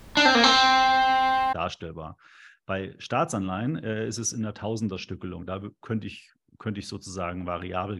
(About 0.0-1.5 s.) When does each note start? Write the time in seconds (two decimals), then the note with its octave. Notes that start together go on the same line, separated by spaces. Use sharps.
0.17 D4
0.25 C4
0.35 A#3
0.44 C4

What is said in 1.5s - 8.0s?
darstellbar. Bei Staatsanleihen äh, ist es in der Tausenderstückelung. Da könnte ich, könnte ich sozusagen variabel